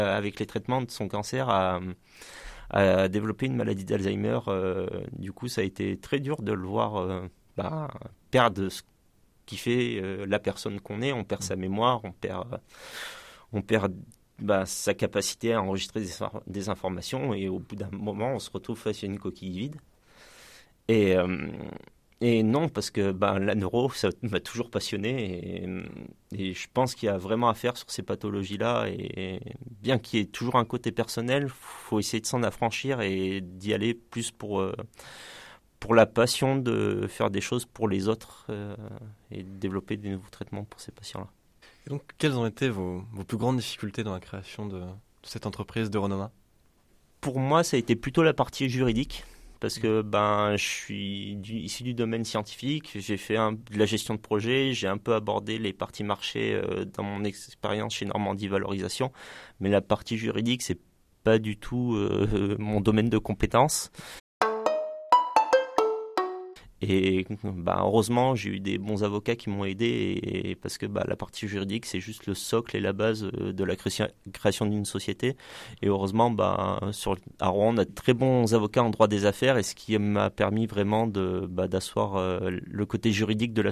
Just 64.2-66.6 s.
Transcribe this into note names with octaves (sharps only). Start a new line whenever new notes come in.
A3
D#5
B5
A5
C5
A4
F#4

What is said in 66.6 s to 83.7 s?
et bah, heureusement, j'ai eu des bons avocats qui m'ont aidé parce que bah, la partie juridique, c'est juste le socle et la base euh, de la création d'une société. Et heureusement, bah, sur, à Rouen, on a de très bons avocats en droit des affaires et ce qui m'a permis vraiment bah, d'asseoir euh, le côté juridique de la